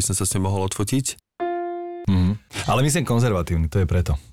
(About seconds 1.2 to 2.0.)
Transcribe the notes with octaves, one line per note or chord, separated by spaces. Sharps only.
F4